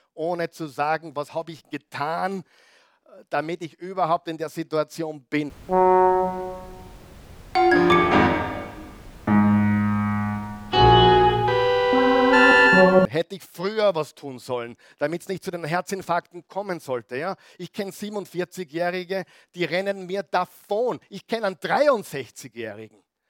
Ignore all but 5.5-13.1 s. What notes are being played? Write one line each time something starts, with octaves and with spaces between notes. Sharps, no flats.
F#3
F4 F#5
G2 F3 G#6
D#1 D6 C#7
G#1 F2 G#2
G#2
A#1 F#4 G#4
G4 B4
C4
A5 F6
F#3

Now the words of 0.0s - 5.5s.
ohne zu sagen, was habe ich getan, damit ich überhaupt in der Situation bin.